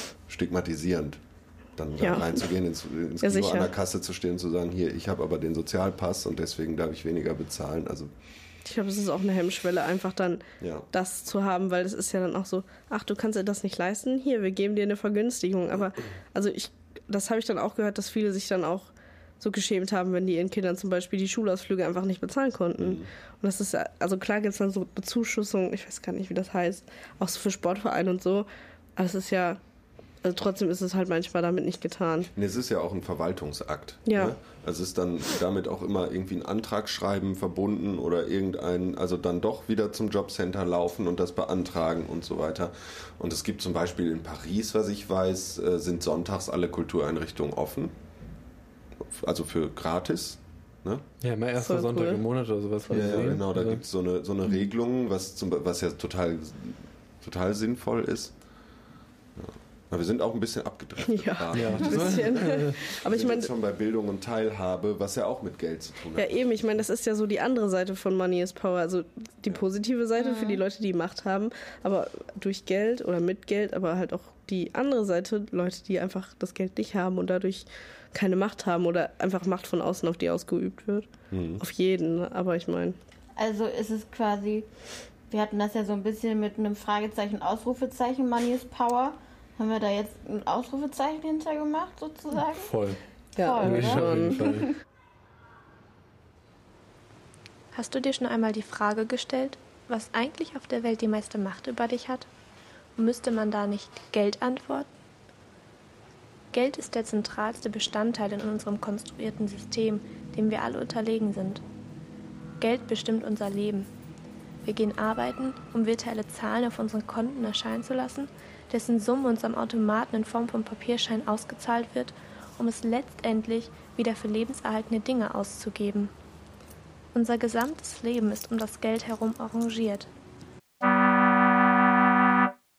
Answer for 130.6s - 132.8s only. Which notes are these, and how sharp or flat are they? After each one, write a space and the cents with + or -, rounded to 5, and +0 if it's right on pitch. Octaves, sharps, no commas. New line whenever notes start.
G3 -25 B3 +0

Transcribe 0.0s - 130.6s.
stigmatisierend, dann da Ja. reinzugehen, ins, ins Ja, Kino an der Kasse zu stehen und zu sagen, hier, ich habe aber den Sozialpass und deswegen darf ich weniger bezahlen. Also Ich glaube, es ist auch eine Hemmschwelle, einfach dann Ja. das zu haben, weil es ist ja dann auch so, ach, du kannst dir das nicht leisten, hier, wir geben dir eine Vergünstigung. Aber also ich, das habe ich dann auch gehört, dass viele sich dann auch so geschämt haben, wenn die ihren Kindern zum Beispiel die Schulausflüge einfach nicht bezahlen konnten. Und das ist ja, also klar gibt es dann so Bezuschussung, ich weiß gar nicht, wie das heißt, auch so für Sportvereine und so. Aber es ist ja, also trotzdem ist es halt manchmal damit nicht getan. Nee, es ist ja auch ein Verwaltungsakt. Ja. Ne? Also es ist dann damit auch immer irgendwie ein Antragsschreiben verbunden oder irgendein, also dann doch wieder zum Jobcenter laufen und das beantragen und so weiter. Und es gibt zum Beispiel in Paris, was ich weiß, äh, sind sonntags alle Kultureinrichtungen offen. Also für gratis. Ne? Ja, immer erster Sonntag cool. im Monat oder sowas. Ja, ja, genau, da Also- gibt es so eine, so eine Regelung, was, zum, was ja total, total sinnvoll ist. Ja. Aber wir sind auch ein bisschen abgedriftet. Ja. Ja. ein bisschen. Aber ich meine, schon bei Bildung und Teilhabe, was ja auch mit Geld zu tun hat. Ja, eben, ich meine, das ist ja so die andere Seite von Money is Power. Also die positive Seite für die Leute, die Macht haben, aber durch Geld oder mit Geld, aber halt auch die andere Seite, Leute, die einfach das Geld nicht haben und dadurch keine Macht haben oder einfach Macht von außen auf die ausgeübt wird. Auf jeden, aber ich meine. Also ist es quasi, wir hatten das ja so ein bisschen mit einem Fragezeichen, Ausrufezeichen, Money is Power. Haben wir da jetzt ein Ausrufezeichen hinter gemacht, sozusagen? Voll. Ja, Voll, schon. Hast du dir schon einmal die Frage gestellt, was eigentlich auf der Welt die meiste Macht über dich hat? Und müsste man da nicht Geld antworten? Geld ist der zentralste Bestandteil in unserem konstruierten System, dem wir alle unterlegen sind. Geld bestimmt unser Leben. Wir gehen arbeiten, um virtuelle Zahlen auf unseren Konten erscheinen zu lassen, dessen Summe uns am Automaten in Form von Papierschein ausgezahlt wird, um es letztendlich wieder für lebenserhaltende Dinge auszugeben. Unser gesamtes Leben ist um das Geld herum arrangiert.